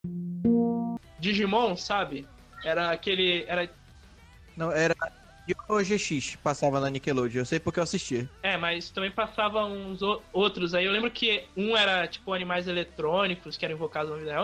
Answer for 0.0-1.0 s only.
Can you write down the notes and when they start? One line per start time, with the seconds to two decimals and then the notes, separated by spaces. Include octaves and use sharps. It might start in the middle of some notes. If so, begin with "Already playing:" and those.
0.04 F3
0.45 A#3